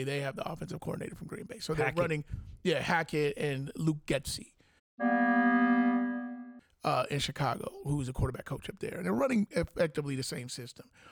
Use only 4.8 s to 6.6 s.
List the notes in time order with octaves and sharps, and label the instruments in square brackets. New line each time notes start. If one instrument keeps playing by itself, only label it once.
[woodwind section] G3 A#3 B3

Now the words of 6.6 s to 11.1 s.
uh, in Chicago, who's a quarterback coach up there. And they're running effectively the same system.